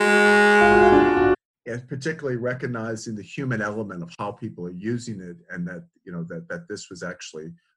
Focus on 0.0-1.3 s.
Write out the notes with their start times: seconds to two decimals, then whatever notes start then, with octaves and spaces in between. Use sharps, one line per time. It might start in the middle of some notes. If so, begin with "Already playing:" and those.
Already playing: G#3 F#4
0.61 F4
0.71 F#4
0.82 F4
0.92 D4
1.17 F#4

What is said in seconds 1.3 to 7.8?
and particularly recognizing the human element of how people are using it and that you know that that this was actually